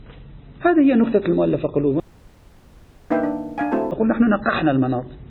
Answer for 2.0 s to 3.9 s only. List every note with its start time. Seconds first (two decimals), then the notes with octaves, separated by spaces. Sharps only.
3.10 A#3 D4 D#4 B4 E5 G5
3.23 D4
3.58 D4 F5 G#5
3.72 A3 C4 E4 F#4 A4 A5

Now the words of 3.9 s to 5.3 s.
يقول نحن نقحنا المناط.